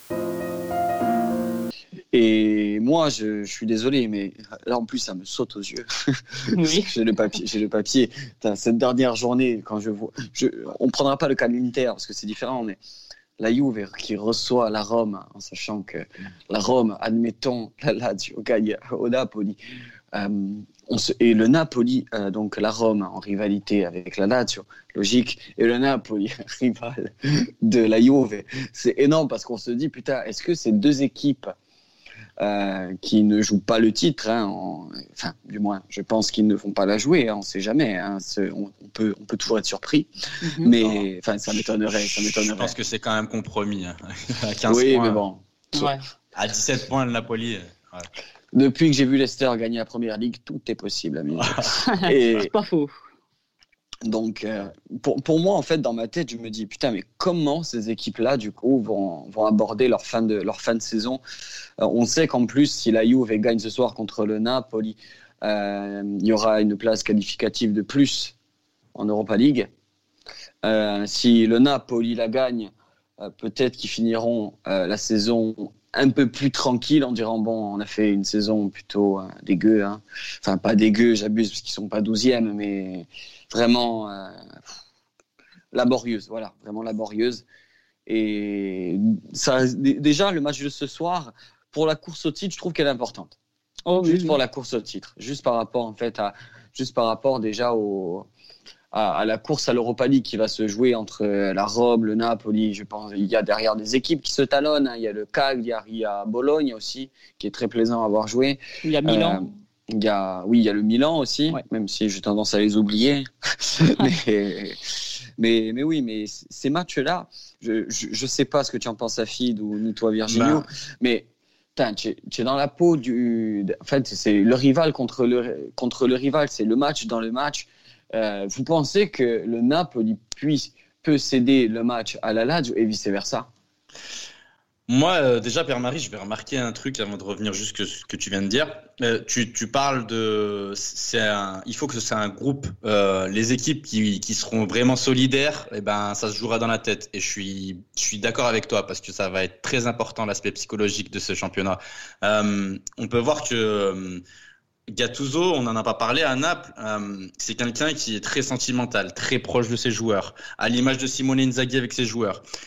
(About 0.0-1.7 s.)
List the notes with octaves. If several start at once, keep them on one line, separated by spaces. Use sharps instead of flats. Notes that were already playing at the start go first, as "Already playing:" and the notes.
A2 F3 C4 D#5
D#5
F5
D#5
A2 F3 A#3 F5
C5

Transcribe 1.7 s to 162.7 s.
Et moi, je, je, suis désolé, mais là en plus, ça me saute aux yeux. Oui. j'ai le papier. J'ai le papier. Cette dernière journée, quand je vois, je, on prendra pas le cas de l'Inter parce que c'est différent, mais la Juve qui reçoit la Rome, en sachant que la Rome, admettons, la Lazio gagne au Napoli. Euh, et le Napoli, euh, donc la Rome en rivalité avec la Lazio, logique, et le Napoli, rival de la Juve. C'est énorme parce qu'on se dit, putain, est-ce que ces deux équipes euh, qui ne jouent pas le titre, hein, enfin, du moins, je pense qu'ils ne vont pas la jouer, hein, on ne sait jamais, hein, on, peut, on peut toujours être surpris, mhm. mais enfin, ça m'étonnerait, ça m'étonnerait. Je pense que c'est quand même compromis, hein, à 15 oui, points. mais bon. Ouais. À 17 points, le Napoli. Ouais. Depuis que j'ai vu Leicester gagner la première ligue, tout est possible, ami. Et... c'est pas faux. Donc, euh, pour, pour, moi, en fait, dans ma tête, je me dis, putain, mais comment ces équipes-là, du coup, vont, vont aborder leur fin de, leur fin de saison? Euh, On sait qu'en plus, si la Juve gagne ce soir contre le Napoli, euh, il y aura une place qualificative de plus en Europa League. Si le Napoli la gagne, peut-être qu'ils finiront la saison un peu plus tranquille en disant bon on a fait une saison plutôt dégueu hein. enfin pas dégueu j'abuse parce qu'ils sont pas douzième mais vraiment euh, laborieuse, voilà, vraiment laborieuse. Et ça, déjà, le match de ce soir, pour la course au titre, je trouve qu'elle est importante. Oh, juste pour la course au titre, juste par rapport en fait à, juste par rapport déjà au, à, la course à l'Europa League qui va se jouer entre la Rome, le Napoli. Je pense il y a derrière des équipes qui se talonnent. Hein. Il y a le Cagliari, il y a Bologne aussi, qui est très plaisant à avoir joué. Il y a Milan. Euh, il y a, oui, il y a le Milan aussi, même si j'ai tendance à les oublier. mais, mais, mais, oui, mais ces matchs-là, je, je, sais pas ce que tu en penses, Afid, ou ni toi, Virginio, bah. mais tu dans la peau du. En fait, c'est le rival contre le, contre le rival, c'est le match dans le match. Euh, vous pensez que le Napoli puisse, peut céder le match à la Lazio et vice-versa? Moi, euh, déjà, Père-Marie, je vais remarquer un truc avant de revenir juste que ce que tu viens de dire. Euh, tu, tu, parles de, c'est un, il faut que c'est un groupe. Euh, les équipes qui, qui seront vraiment solidaires, eh ben, ça se jouera dans la tête. Et je suis, je suis d'accord avec toi parce que ça va être très important l'aspect psychologique de ce championnat. Euh, on peut voir que euh, Gattuso, on n'en a pas parlé à Naples, euh, c'est quelqu'un qui est très sentimental, très proche de ses joueurs, à l'image de Simone Inzaghi avec ses joueurs.